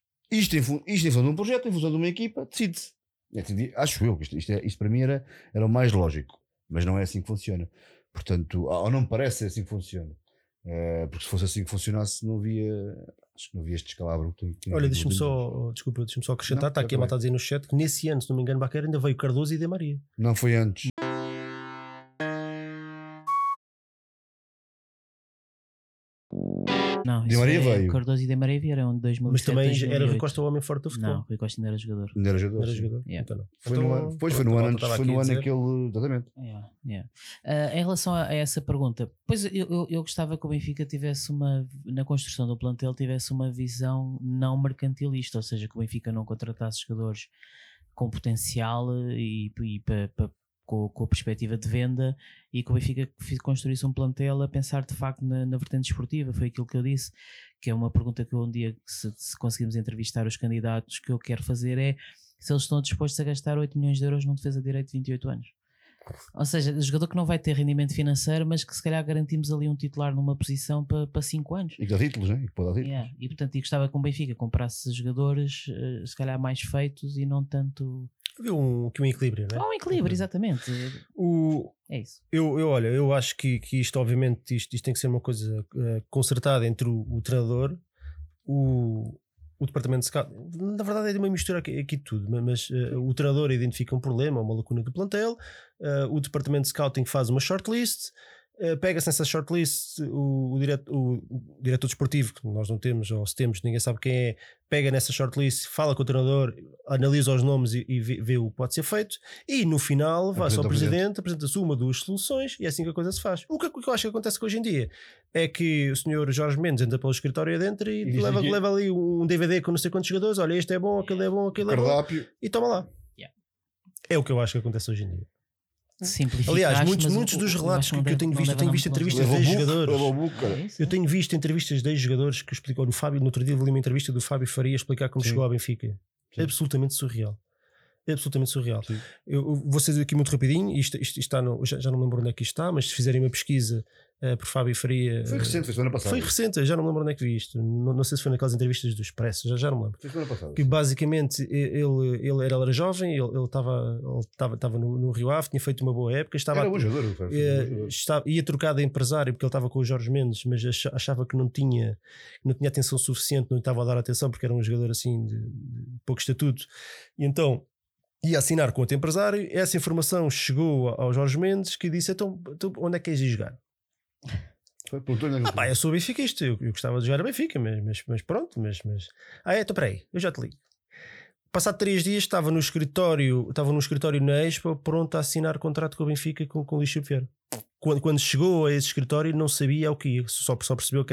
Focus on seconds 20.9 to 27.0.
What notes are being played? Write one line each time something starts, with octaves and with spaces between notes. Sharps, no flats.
C3 E4
D#3 D#5 G#6
C#6
F#1
G3 C#4 F#4 G#4 B4 F#5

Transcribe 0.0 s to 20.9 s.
isto, em, isto em função de um projeto, em função de uma equipa, decide-se. É, decidi- Acho eu que isto, isto, é- isto para mim era, era o mais lógico, mas não é assim que funciona. Portanto, ou não me parece assim que funciona. Eh, porque se fosse assim que funcionasse, não havia, acho que não havia este descalabro. que que Olha, deixa-me só, desculpa, deixa-me só acrescentar, Não, está aqui a tudo malta a dizer no chat que nesse ano, se não me engano, Baqueira ainda veio Cardoso e De Maria. Não foi antes.